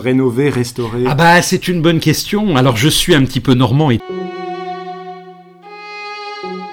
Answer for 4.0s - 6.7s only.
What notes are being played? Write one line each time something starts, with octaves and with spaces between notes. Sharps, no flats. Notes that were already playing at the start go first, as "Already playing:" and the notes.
Already playing: F#4
F#3
F3
G#4
F#3